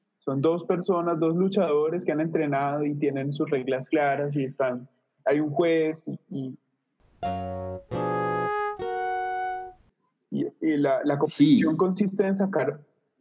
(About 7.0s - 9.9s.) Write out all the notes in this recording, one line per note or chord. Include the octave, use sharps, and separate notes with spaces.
F#2 F#3 F5
B2 F3 D4 G#4
F#4 A#4 F#5